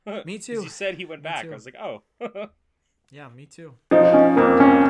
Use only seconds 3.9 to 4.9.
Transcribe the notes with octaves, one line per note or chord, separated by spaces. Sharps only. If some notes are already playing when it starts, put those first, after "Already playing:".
F3 D#4
C#4
F2 A#3
C#4